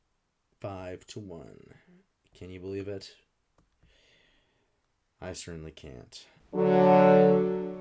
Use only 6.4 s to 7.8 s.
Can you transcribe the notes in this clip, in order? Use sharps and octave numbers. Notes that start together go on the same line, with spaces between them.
D3 F#3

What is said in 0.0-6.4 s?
five to one. Can you believe it? I certainly can't.